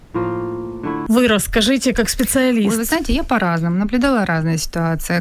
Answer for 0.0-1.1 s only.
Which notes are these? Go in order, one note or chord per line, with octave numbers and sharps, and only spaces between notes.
A2 F3 A#3 F4
D3 A3 E4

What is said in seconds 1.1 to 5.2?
Вы расскажите как специалист. Ой, вы знаете, я по-разному наблюдала разные ситуации.